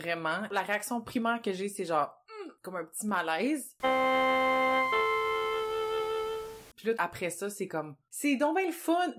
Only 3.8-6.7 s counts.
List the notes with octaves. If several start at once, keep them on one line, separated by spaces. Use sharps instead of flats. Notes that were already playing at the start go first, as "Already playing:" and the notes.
C4 C6
A4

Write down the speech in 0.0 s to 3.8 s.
vraiment, la réaction primaire que j'ai, c'est genre, hmm, comme un petit malaise.